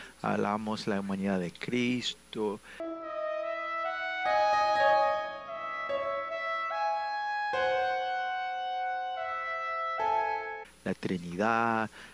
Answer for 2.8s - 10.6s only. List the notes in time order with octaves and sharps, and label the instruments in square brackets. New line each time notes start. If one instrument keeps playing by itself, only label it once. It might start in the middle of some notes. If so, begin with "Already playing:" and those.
Already playing: [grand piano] E4
[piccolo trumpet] D#5
E5
F#5
[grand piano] D#5 [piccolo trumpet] G#5
[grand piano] D#5
D#5
C#5
[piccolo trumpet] E5
[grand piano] C#5 [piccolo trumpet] E5
[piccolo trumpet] E5
G#5
[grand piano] C5 [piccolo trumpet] F#5
[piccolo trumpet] E5
[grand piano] A4 [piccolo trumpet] G#5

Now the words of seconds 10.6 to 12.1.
la Trinidad,